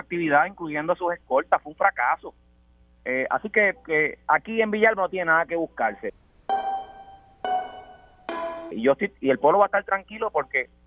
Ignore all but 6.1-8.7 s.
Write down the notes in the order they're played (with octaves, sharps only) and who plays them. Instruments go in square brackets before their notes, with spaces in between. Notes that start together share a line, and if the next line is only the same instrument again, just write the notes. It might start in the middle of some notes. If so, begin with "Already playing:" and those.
[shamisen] G5
F#5
E4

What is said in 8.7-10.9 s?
y yo y el pueblo va a estar tranquilo porque